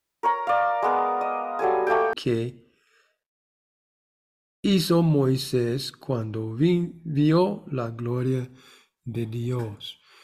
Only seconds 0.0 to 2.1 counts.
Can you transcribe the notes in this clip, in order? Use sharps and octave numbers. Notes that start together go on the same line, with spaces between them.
A#4 C#5 A#5
D5 F5
G#3 B3 A#4
D#5
F#3 G3 A4 G#5
A3 A#3 A4 G5